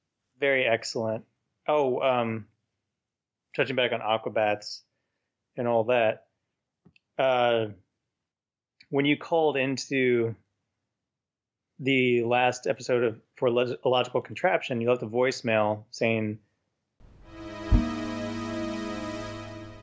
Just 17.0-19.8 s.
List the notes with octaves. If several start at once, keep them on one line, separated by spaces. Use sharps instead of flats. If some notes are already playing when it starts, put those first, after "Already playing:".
G#2 E4 D#5
A#3 D#4